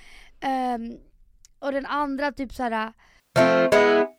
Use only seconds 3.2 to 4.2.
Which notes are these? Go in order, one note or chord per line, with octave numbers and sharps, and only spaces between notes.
F3 A3 C4 F4
G#3 B3 E4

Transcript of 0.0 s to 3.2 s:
Ehm, och den andra typ så här.